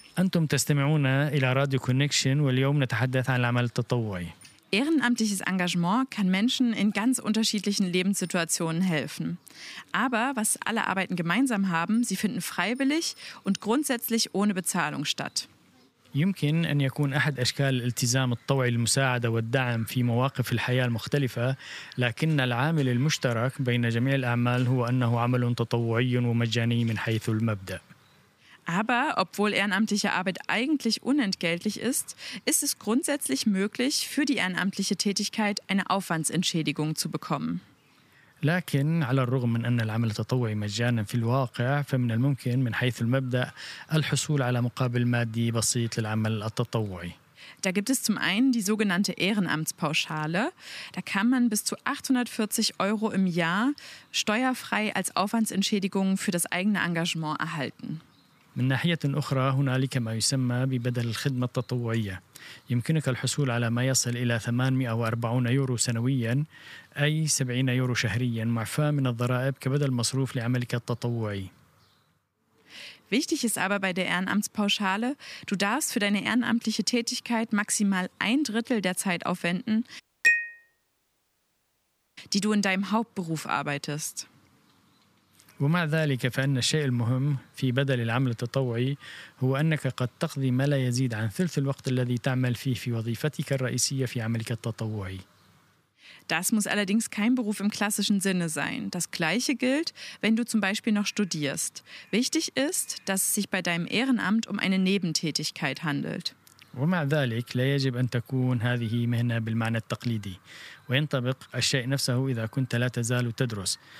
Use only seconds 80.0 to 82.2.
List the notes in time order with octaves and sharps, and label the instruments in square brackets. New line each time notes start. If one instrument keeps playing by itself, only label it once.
[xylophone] A#6 D#7